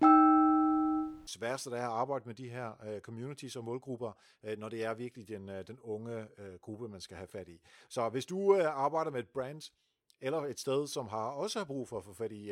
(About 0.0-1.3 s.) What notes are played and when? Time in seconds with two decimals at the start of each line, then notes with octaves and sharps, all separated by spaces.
0.01 D#4 G5 E6